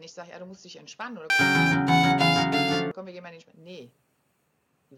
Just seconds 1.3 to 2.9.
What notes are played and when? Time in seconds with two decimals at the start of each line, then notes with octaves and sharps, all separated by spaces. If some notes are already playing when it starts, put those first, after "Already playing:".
Already playing: G5
1.39 C#3 F#3
1.55 E2
1.71 C#3 F#3
1.88 E2 F#5
2.03 C#3 F#3
2.19 E2 F5
2.36 C#3 F#3
2.52 D3 F5
2.68 F3 A3 D4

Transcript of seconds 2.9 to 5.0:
können wir jemanden entspannen? Nee, die